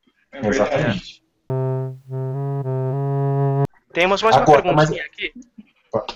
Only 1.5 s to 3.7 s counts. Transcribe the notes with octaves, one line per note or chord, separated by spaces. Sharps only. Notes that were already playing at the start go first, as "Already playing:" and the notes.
Already playing: C3
C3
C#3
C3
C#3